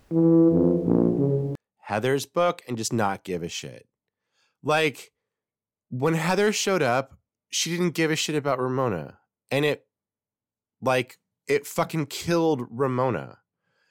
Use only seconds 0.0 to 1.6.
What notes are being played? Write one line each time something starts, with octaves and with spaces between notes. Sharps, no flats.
E3
F2
A#1
C#3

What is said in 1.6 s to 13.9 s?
Heather's book and just not give a shit. Like, when Heather showed up, she didn't give a shit about Ramona. And it, like, it fucking killed Ramona.